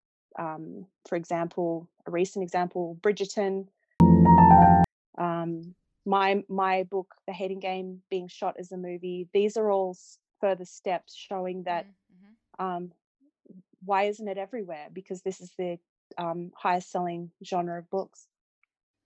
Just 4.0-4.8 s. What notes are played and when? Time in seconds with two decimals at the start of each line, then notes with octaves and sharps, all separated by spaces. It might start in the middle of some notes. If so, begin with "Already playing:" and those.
Already playing: F2 E3 A3 A#5
4.25 A#5
4.38 A5
4.51 G5
4.57 F5
4.62 G5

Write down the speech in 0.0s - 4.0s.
um, for example, a recent example, Bridgerton,